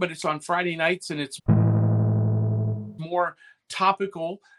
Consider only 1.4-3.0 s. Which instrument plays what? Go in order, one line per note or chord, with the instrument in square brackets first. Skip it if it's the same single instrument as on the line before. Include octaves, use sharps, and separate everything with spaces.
[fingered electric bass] A2 E3 G#3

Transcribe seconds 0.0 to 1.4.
but it's on Friday nights and it's